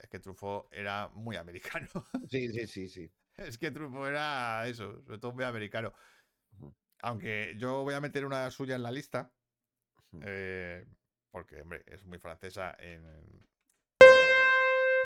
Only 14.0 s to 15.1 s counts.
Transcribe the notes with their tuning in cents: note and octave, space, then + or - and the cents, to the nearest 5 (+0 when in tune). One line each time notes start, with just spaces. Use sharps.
C5 -10